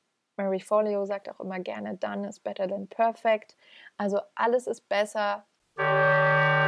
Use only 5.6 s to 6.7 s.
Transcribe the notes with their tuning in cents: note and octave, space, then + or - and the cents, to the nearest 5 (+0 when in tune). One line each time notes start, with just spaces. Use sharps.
D3 +40 G4 +0 C#5 +30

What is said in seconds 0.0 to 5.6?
Mary Folio sagt auch immer gerne, done is better than perfect. Also alles ist besser,